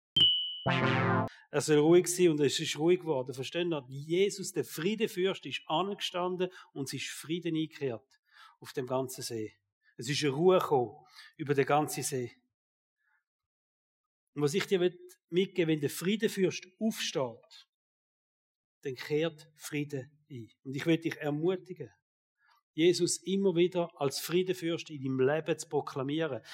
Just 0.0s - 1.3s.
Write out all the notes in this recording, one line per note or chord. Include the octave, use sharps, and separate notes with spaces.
F#7 G7
C3 F3
A2 C3 F3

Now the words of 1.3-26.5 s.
er soll ruhig sein und es ist ruhig geworden. Verstehen Sie? Jesus, der Friedefürst, ist angestanden und es ist Frieden eingekehrt auf dem ganzen See. Es ist eine Ruhe gekommen über den ganzen See. Und was ich dir mitgeben wenn der Friedefürst aufsteht, dann kehrt Friede ein. Und ich will dich ermutigen, Jesus immer wieder als Friedefürst in deinem Leben zu proklamieren.